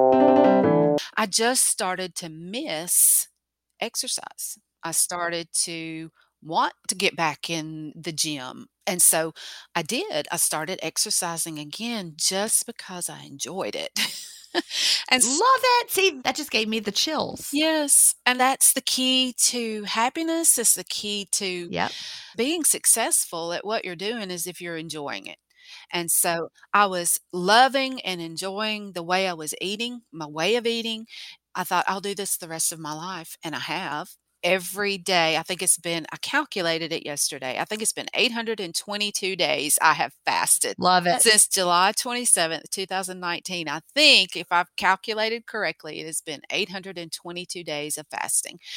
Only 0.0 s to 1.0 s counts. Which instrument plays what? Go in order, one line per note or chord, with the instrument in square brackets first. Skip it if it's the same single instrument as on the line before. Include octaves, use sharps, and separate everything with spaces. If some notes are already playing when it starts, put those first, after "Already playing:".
Already playing: [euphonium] C3
[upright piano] C4
D4
C4
D4
G3 C4
[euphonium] D3 [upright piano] E3 A3